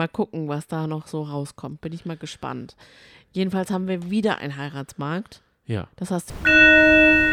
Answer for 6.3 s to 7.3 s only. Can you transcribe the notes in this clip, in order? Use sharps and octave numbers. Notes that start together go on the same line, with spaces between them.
D#4 F#6 A#6 E7